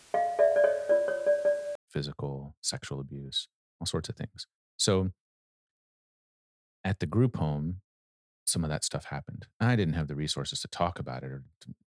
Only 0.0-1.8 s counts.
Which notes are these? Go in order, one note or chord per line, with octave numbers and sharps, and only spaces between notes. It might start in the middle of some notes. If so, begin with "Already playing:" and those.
D#5 F5
D5 E5
D5
C#5 D#5
F4 A#4 C#5 D5
C#5
D5
D5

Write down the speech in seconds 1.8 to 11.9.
Physical, sexual abuse, all sorts of things. So at the group home, some of that stuff happened. I didn't have the resources to talk about it or to